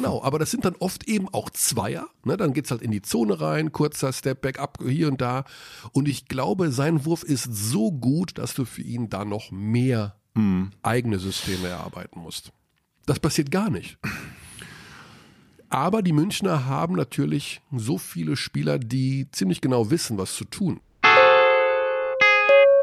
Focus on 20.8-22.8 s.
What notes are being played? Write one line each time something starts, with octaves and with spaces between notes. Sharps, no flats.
F#4 G#4 A4
C5
G#4
C#5